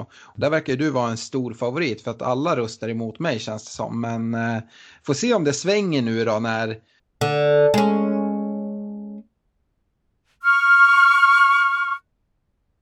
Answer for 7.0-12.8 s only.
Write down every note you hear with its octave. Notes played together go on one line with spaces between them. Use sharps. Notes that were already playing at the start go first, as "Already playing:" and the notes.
D3
G#3 C#4
C#6 F6